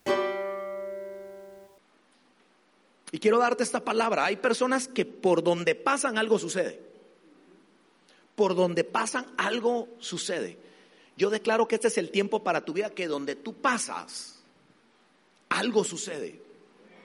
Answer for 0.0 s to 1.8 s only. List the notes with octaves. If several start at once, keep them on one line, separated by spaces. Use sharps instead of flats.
G3 F#4 G4 D5